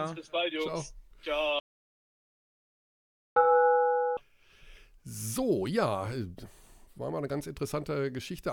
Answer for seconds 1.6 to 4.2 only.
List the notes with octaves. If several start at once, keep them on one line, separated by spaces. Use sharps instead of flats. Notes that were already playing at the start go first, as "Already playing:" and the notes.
B4 G#5 E6 F#6